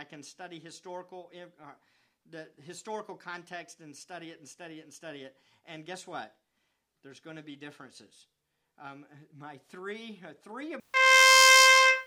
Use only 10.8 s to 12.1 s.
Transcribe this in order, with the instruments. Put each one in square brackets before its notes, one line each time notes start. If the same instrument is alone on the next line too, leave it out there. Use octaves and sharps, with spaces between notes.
[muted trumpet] C5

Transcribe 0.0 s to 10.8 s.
can study historical, uh, the historical context and study it and study it and study it. And guess what? There's going to be differences. Um, my three, uh, three of